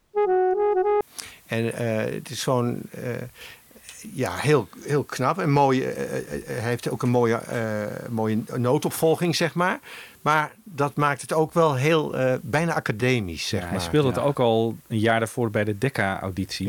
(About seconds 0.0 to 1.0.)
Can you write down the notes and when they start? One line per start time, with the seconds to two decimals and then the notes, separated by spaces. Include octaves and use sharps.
0.16 G#4
0.26 F#4
0.55 G#4
0.74 F#4
0.84 G#4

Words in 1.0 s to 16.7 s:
En eh, het is gewoon. eh, ja, heel, heel knap. En mooi, eh, eh, hij heeft ook een mooie, eh, mooie nootopvolging, zeg maar. Maar dat maakt het ook wel heel bijna academisch, zeg Ja, maar. hij speelde het ook al een jaar daarvoor bij de Decca-auditie.